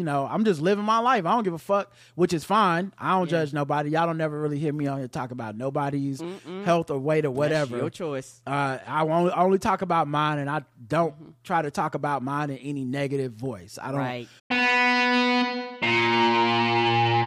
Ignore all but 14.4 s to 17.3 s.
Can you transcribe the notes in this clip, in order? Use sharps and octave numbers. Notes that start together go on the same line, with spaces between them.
B3
A#2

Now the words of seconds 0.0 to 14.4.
know i'm just living my life i don't give a fuck which is fine i don't judge nobody y'all don't never really hear me on here talk about nobody's health or weight or That's whatever your choice. uh, I only, I only talk about mine, and I don't Mm-hmm. try to talk about mine in any negative voice. I don't Right.